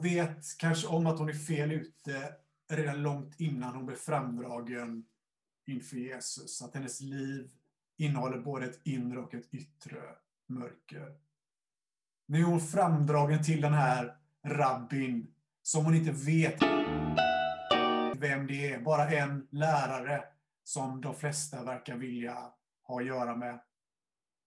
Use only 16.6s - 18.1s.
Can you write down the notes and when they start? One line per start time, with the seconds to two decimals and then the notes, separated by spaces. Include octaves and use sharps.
16.62 D4 F4 G#4 A4 E5
16.87 D#2
17.18 E5 F#5
17.71 A#3 D#4 F#4 G4 D5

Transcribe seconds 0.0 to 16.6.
vet kanske om att hon är fel ute redan långt innan hon blir framdragen inför Jesus. Att hennes liv innehåller både ett inre och ett yttre mörker. Nu är hon framdragen till den här rabbin som hon inte vet